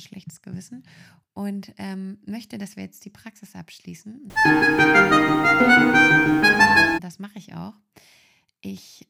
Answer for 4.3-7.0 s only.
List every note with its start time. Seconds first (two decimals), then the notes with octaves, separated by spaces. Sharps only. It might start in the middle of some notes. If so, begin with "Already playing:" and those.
4.37 A5
4.45 D#3 G#5
4.62 D#3 G#5
4.79 D#3 G5
4.95 G3 F5
5.11 D#3 D#5
5.28 D#3
5.44 D#3 F5
5.60 B3
5.68 F#5
5.77 D#3
5.93 D#3 G5
6.10 D#3
6.26 D#3
6.42 G#3 G#5
6.59 G2 A5
6.76 E3 G#5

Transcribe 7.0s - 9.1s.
Das mache ich auch. Ich,